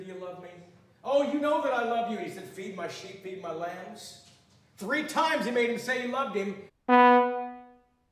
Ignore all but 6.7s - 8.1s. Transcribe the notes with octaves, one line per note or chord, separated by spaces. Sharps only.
B3